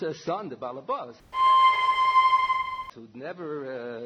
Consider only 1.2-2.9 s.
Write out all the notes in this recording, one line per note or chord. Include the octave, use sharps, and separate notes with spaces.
C6
C6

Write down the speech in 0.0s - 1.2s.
uh, son, the Balabas,